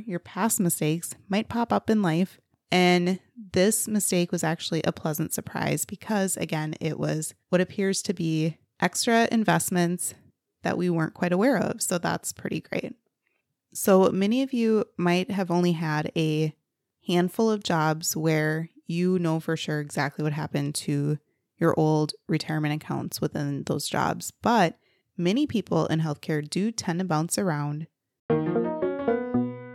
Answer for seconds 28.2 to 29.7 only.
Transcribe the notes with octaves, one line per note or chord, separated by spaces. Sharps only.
D#3 A#3
F3
A#3
D#4
F#3 C#4
C#4
A#3 B3
B2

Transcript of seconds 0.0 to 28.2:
your past mistakes might pop up in life. And this mistake was actually a pleasant surprise because, again, it was what appears to be extra investments that we weren't quite aware of. So that's pretty great. So many of you might have only had a handful of jobs where you know for sure exactly what happened to your old retirement accounts within those jobs. But many people in healthcare do tend to bounce around.